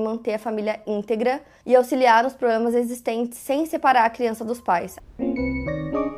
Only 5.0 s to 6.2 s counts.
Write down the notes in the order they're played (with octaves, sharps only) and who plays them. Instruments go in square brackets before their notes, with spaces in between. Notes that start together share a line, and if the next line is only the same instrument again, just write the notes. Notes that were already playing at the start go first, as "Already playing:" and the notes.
[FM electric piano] A#3 C4 C#4 F4
C2 C4 B4 C#7
D#3 C#5 D5 A#6
C#4 D4 G#4 D#5 C#6 D6